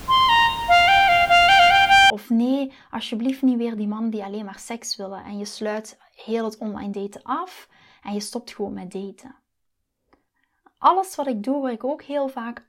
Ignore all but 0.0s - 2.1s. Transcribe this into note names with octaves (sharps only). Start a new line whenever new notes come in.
C6
A#5
F5
G5
F5
F5
G5
F5
G5
G5